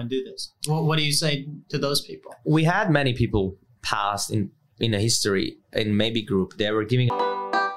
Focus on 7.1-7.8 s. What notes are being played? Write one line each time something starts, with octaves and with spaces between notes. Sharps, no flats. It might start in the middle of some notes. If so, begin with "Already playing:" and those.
Already playing: G3 B3 D4
B4
G4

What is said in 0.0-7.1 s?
do this. What, what do you say to those people? we had many people past in in a history in maybe group they were giving